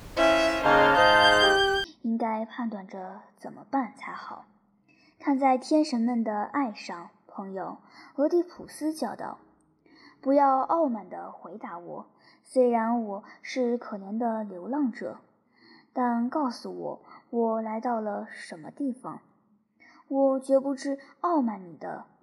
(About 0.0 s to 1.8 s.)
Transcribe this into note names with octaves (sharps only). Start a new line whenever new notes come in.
A2 F3 C#4 E4 E5
C#3 G#3 A#3 D#4 F4 C5 F5 A5
G#2 D#5 G6
G4